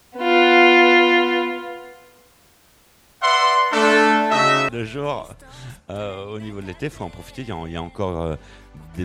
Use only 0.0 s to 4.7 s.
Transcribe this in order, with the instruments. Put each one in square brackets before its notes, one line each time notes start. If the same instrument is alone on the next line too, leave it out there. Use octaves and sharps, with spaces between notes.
[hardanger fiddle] B3 F4
[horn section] B4 D5 E5 F#5 C6
A3 D4 A4
C#3 D#4 F#4 D#5 E5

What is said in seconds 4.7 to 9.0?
de jours euh, au niveau de l'été, faut en profiter, il y a, il encore euh, des